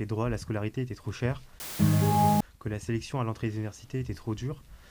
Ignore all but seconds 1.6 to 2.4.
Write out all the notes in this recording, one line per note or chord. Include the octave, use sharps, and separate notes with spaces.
G#2 D#3 G#3
G#4